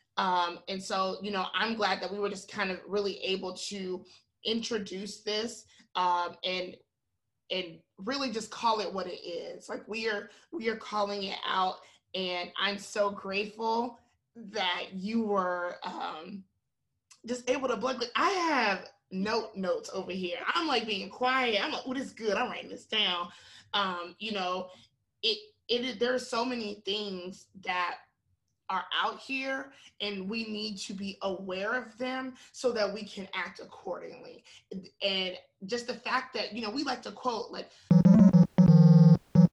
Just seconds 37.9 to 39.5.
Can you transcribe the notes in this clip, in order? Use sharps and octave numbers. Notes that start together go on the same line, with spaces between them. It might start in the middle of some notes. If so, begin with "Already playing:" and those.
E3 F#3
F3 G3
A3
F#3 G#3
E3 F#3
E3 F#3
D#3 F3
E3 F#3